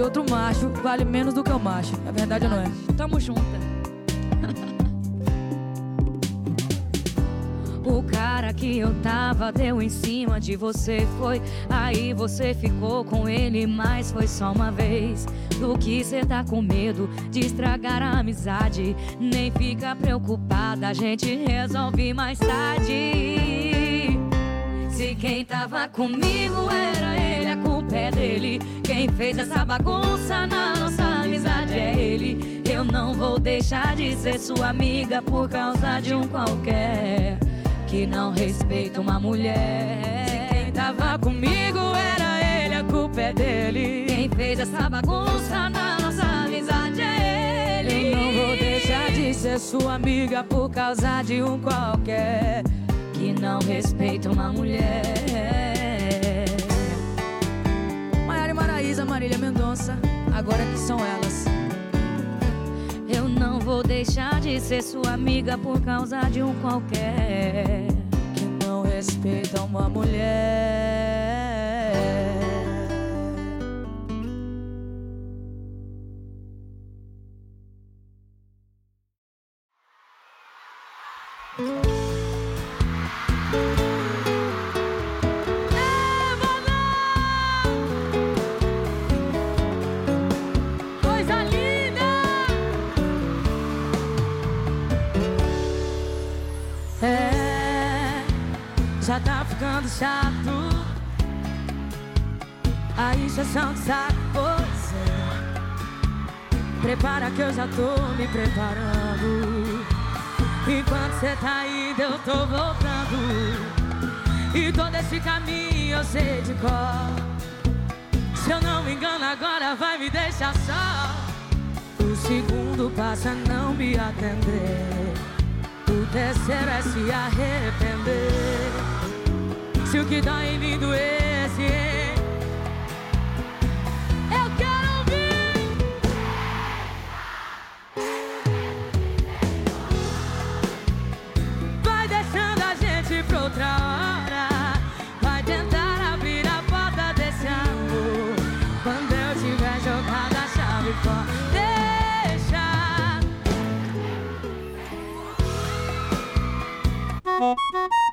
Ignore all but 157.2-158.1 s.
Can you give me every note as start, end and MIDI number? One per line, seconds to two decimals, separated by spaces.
157.26 157.38 66
157.39 157.52 59
157.58 157.69 85
157.73 157.86 66
157.91 158.08 82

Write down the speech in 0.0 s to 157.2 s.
outro macho vale menos do que o macho. É verdade ou não é? Tamo junta. O cara que eu tava deu em cima de você, foi. Aí você ficou com ele, mas foi só uma vez. Do que cê tá com medo de estragar a amizade? Nem fica preocupada, a gente resolve mais tarde. Se quem tava comigo era ele, a culpa é dele. Quem fez essa bagunça na nossa amizade é ele. Eu não vou deixar de ser sua amiga por causa de um qualquer que não respeita uma mulher. Se quem tava comigo era ele, a culpa é dele. Quem fez essa bagunça na nossa amizade é ele. Eu não vou deixar de ser sua amiga por causa de um qualquer que não respeita uma mulher. E Maraísa, Marília Mendonça, agora que são elas. Eu não vou deixar de ser sua amiga por causa de um qualquer que não respeita uma mulher. Ficando chato. A injeção de saco, pois é. Prepara que eu já tô me preparando. Enquanto cê tá indo eu tô voltando. E todo esse caminho eu sei de cor. Se eu não me engano agora vai me deixar só. O segundo passa a não me atender. O terceiro é se arrepender Se o que dói em mim doesse hein? Eu quero ouvir. Vai deixando a gente pra outra hora. Vai tentar abrir a porta desse amor. Quando eu tiver jogado a chave fora